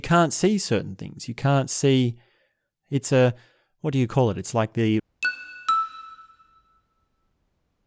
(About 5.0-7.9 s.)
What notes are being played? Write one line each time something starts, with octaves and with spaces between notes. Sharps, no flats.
F#6 E7
E6